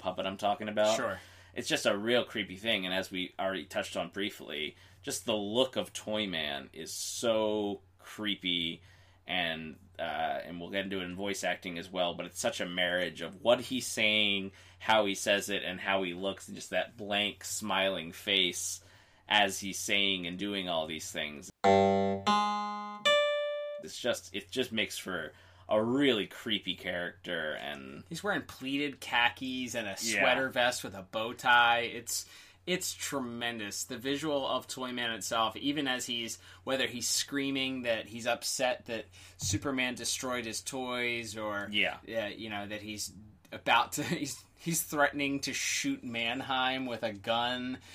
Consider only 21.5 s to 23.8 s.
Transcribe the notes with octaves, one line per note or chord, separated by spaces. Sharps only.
G2
G#3
D5